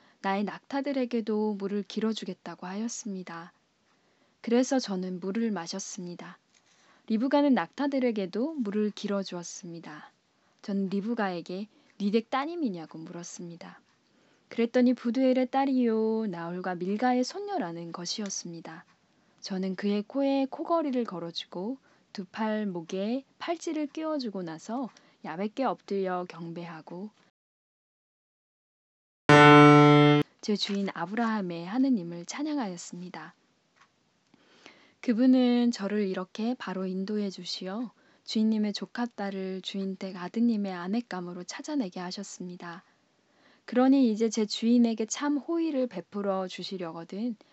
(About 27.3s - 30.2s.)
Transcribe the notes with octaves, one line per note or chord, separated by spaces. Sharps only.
D3